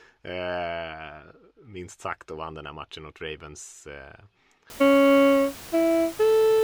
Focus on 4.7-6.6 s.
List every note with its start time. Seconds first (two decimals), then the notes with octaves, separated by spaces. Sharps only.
4.81 C#4
5.73 E4
6.20 A4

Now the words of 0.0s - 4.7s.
Eh, minst sagt och vann den här matchen åt Ravens. Eh,